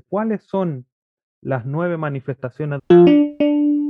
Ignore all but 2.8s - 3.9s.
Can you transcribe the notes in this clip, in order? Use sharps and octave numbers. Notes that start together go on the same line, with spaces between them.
F3 F4
D4
D4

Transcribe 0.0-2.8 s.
cuáles son las nueve manifestaciones